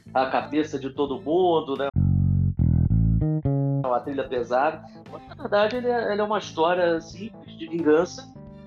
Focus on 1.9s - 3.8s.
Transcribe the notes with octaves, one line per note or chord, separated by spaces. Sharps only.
F#1
E1
A1
D#3
C#3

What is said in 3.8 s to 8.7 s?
Uma trilha pesada. Mas, na verdade, ele é, ele é uma história simples de vingança